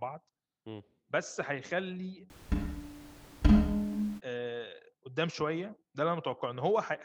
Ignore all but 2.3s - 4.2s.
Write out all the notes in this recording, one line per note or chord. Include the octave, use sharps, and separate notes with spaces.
D4
G#3 D4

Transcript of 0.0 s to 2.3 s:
بعض. بس هيخلي